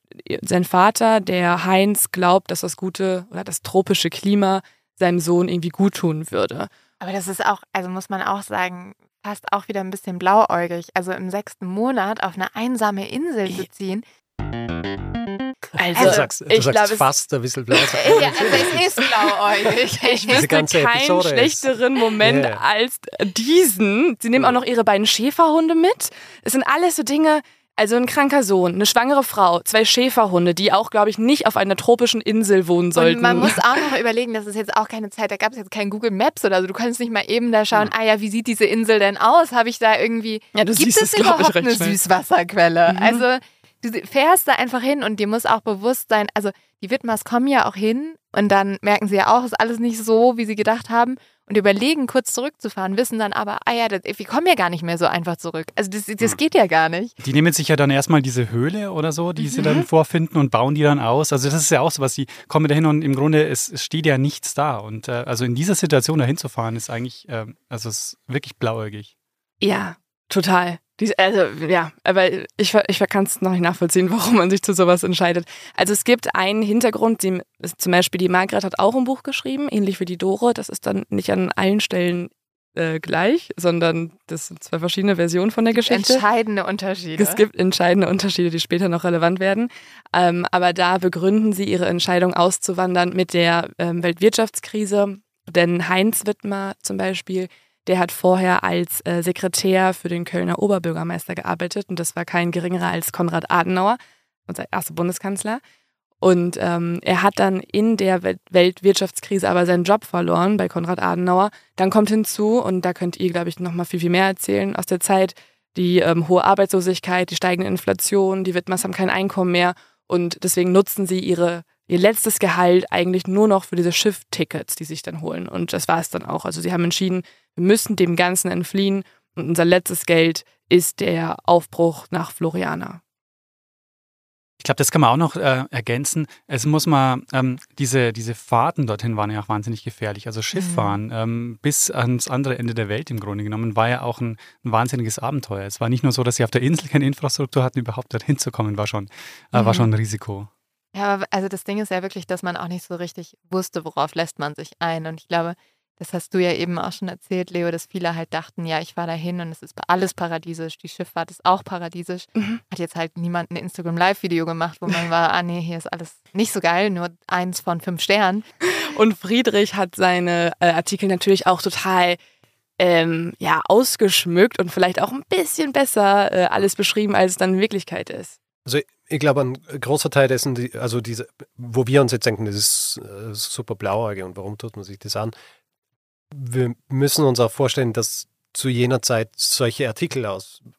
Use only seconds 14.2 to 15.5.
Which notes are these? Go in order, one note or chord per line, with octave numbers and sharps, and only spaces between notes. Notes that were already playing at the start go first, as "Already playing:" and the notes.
G1
A#2
E2
G2
F#1
A#3
G3
C4